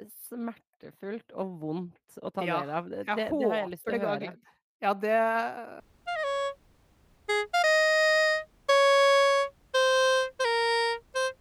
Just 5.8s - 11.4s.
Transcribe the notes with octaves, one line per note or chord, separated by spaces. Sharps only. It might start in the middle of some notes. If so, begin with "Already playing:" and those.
F5
D#5
C#5
G#4
F5
D#5
C#5
C5
C5
A#4
C5